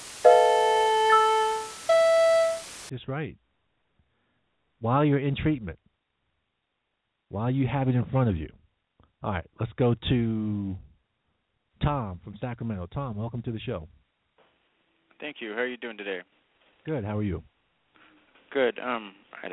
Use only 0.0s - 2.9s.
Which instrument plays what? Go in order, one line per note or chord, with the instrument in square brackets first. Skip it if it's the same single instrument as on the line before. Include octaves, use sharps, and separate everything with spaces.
[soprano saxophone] A4 [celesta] B4 D#5 F5
[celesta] E6 A6
[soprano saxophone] E5